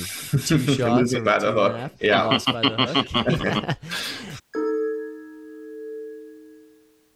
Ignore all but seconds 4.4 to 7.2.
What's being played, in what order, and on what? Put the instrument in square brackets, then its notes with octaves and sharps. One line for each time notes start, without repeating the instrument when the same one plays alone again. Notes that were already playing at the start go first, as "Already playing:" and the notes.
[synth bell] D#4 A4 G#6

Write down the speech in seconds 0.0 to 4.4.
two shots losing by the hook. Yeah. Lost by the hook.